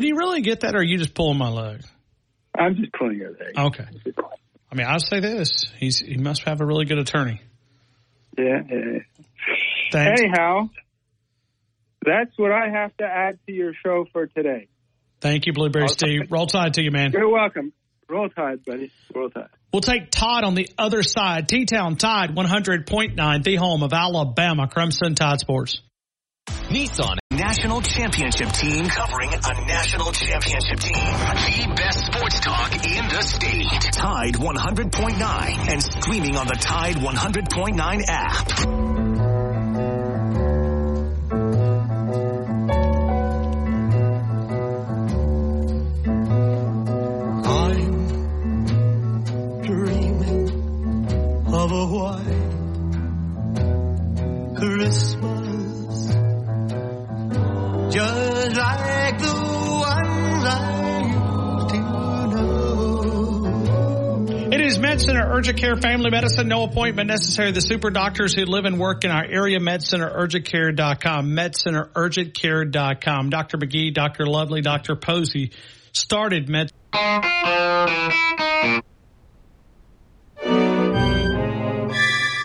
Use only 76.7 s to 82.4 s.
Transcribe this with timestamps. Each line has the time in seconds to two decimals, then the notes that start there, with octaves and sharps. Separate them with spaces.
76.94 G#3
77.24 F4
77.46 F3
77.88 E3
78.11 E4
78.39 D#4
78.63 A#2
80.41 F#3 B3 D#4 F#4 A4 D5
80.93 B1 F2 G3 G6
81.33 A2 C3 G#3
81.93 D6 G#6 A6 B6